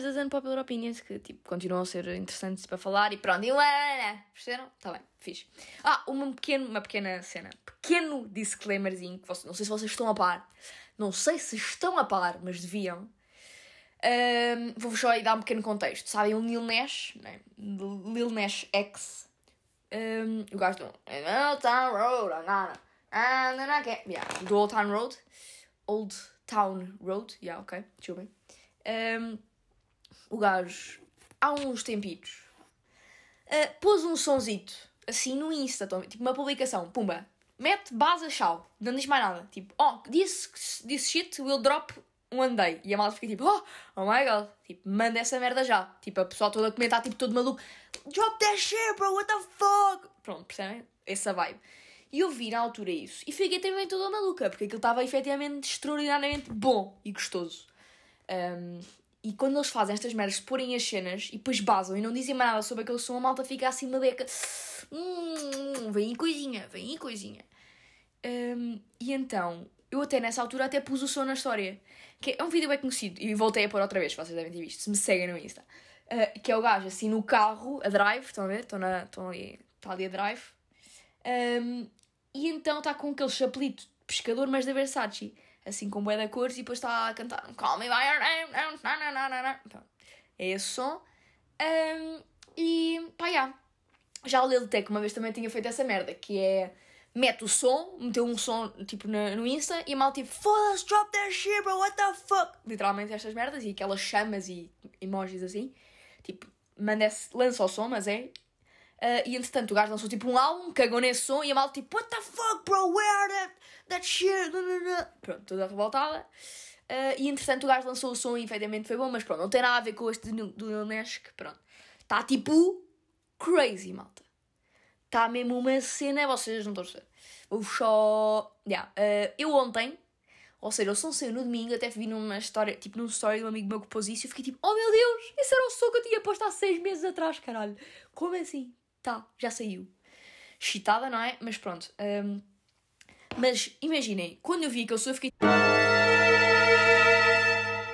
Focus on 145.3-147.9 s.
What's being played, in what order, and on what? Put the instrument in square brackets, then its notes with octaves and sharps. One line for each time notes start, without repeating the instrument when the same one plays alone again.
[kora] G#2 F#5 [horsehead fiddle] A#4 E5 [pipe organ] A5